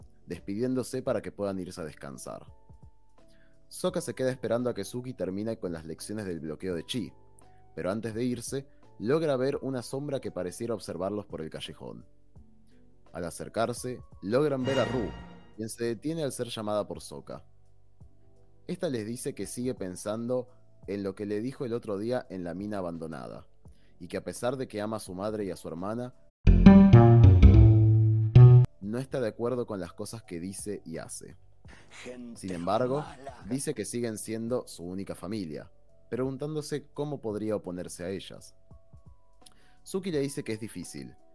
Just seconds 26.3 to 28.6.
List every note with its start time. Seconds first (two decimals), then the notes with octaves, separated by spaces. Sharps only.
26.47 F1
26.66 G3
26.93 A#2
27.23 F#2
27.42 C2
27.54 A2
28.35 B2